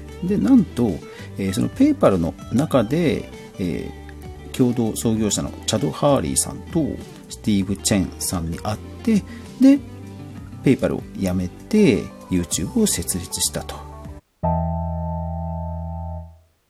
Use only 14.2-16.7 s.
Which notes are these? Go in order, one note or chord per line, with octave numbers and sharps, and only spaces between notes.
E2 E3 D#5 E5 G5 A5